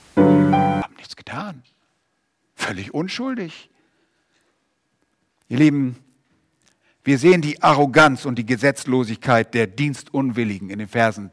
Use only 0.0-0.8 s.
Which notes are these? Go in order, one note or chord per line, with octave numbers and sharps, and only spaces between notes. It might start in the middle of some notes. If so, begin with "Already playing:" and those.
G2 D3 F#3 B4
G5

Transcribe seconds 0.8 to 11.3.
haben nichts getan. Völlig unschuldig. Ihr Lieben, wir sehen die Arroganz und die Gesetzlosigkeit der Dienstunwilligen in den Versen